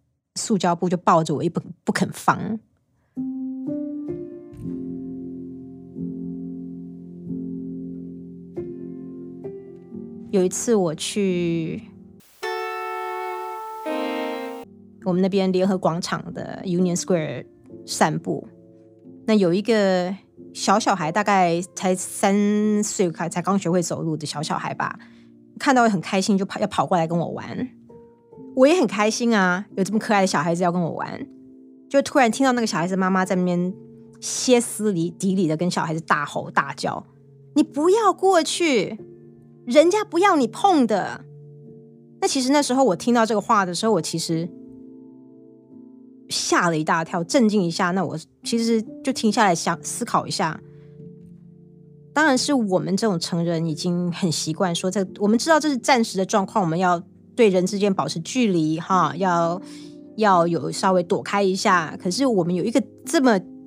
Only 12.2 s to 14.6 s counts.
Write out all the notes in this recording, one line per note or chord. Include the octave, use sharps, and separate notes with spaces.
F#4 A4
A#3 C4 D#4